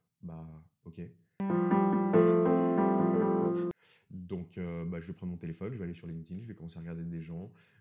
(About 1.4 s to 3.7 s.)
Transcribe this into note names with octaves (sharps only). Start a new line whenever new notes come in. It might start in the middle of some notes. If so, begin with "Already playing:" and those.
Already playing: G3
F3
G3
G3
F3 A3
A3 C4
G3
F3
A3
G3
F3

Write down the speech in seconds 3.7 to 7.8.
Donc euh, bah, je vais prendre mon téléphone, je vais aller sur LinkedIn, je vais commencer à regarder des gens,